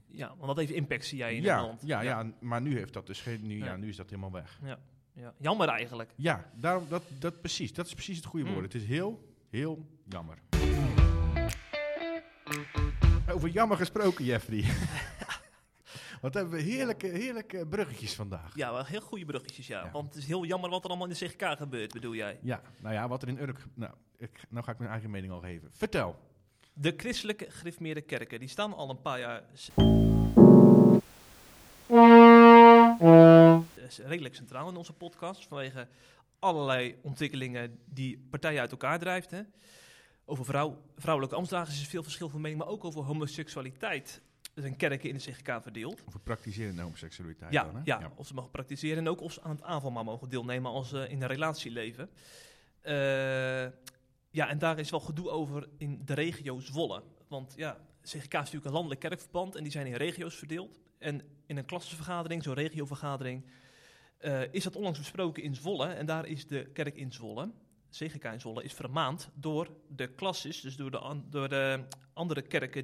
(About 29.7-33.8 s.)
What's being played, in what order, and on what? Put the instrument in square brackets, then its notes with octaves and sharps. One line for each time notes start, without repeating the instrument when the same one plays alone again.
[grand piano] A1 G7
B2 D3 F3 F#3 G#3 A#3
[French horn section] A#3
E3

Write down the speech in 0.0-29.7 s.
ja, want wat even impact zie jij in ja, Nederland. ja, ja, maar nu heeft dat dus geen, nu, ja. Ja. nu is dat helemaal weg. ja, ja. Jammer eigenlijk. Ja, daarom, dat, dat, precies, dat is precies het goede Mm. woord. Het is heel, heel jammer. Over jammer gesproken, Jeffrey. Wat hebben we heerlijke, heerlijke bruggetjes vandaag. Ja, wel heel goede bruggetjes, ja. Ja. Want het is heel jammer wat er allemaal in de CGK gebeurt, bedoel jij. Ja, nou ja, wat er in Urk... Nou, ik, nou ga ik mijn eigen mening al geven. Vertel. De christelijke gereformeerde kerken die staan al een paar jaar